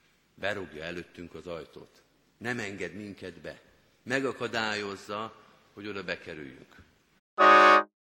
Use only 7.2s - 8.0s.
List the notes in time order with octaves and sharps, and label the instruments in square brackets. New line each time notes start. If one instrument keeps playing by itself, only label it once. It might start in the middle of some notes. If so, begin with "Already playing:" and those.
[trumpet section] G#3 D#4 F#4 C#5 D5 D#6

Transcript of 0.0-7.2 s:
Berúgja előttünk az ajtót. Nem enged minket be. Megakadályozza, hogy oda bekerüljünk.